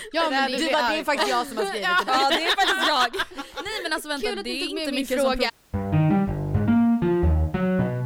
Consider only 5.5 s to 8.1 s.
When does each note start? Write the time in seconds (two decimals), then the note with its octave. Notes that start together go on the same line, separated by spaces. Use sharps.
5.74 G2
5.93 D#3
6.10 G3
6.27 G1
6.54 G#2
6.68 A#3
7.02 F3
7.23 D#2
7.54 F#3
7.79 B2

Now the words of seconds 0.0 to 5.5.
Ja men det, Du bara, det är faktiskt jag som har skrivit det. Ja det är faktiskt jag. Nej men alltså vänta Kul det är inte min mycket som fråga.